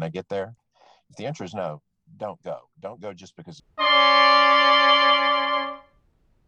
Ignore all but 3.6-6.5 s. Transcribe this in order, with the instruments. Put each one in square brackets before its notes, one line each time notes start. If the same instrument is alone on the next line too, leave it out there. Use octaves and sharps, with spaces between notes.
[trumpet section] C#4 D5 C6